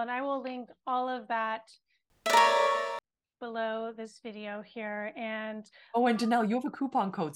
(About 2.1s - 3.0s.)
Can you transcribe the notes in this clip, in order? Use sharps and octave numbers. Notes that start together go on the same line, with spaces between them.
A#4 C#5 D5 E5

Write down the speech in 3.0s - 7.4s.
below this video here. And oh, and Danelle, you have a coupon code.